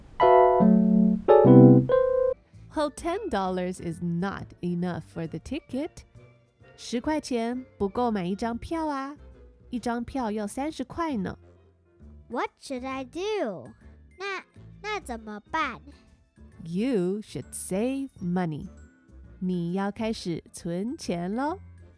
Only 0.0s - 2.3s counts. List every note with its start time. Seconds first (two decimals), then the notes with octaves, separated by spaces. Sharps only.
0.20 F#4 B4 E5 F5 A5 B5
0.60 F#3 A3
1.28 F#4 G#4 A4 C#5 D5 G#5
1.45 C3 G3 B3 C4 E4 B4
1.89 B4 C5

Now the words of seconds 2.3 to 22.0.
Well, ten dollars is not enough for the ticket. 十块钱不够买一张票啊，一张票要三十块呢。What should I do？那那怎么办 You should save money. 你要开始存钱喽。